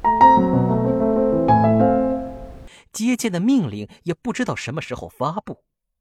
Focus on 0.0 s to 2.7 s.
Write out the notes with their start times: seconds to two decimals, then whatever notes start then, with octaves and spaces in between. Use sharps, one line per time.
0.04 A3 A#5
0.21 C4 A#5
0.37 F#3
0.53 B2
0.69 A3
0.85 C4
1.00 A3
1.16 C4
1.32 E3
1.48 A2 G#5
1.64 A3 E5
1.79 C4 F5